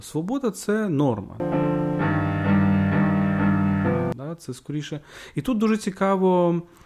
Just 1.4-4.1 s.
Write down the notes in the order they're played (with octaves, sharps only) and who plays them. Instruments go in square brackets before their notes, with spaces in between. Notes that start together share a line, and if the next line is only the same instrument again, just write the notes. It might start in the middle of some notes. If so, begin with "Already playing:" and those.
Already playing: [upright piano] D3 F3 C4
D3 F3 C4
G2 D#3 G3
G2 D#3 G3
G2 D#3 G3
G2 D#3 G3
C3 F3 B3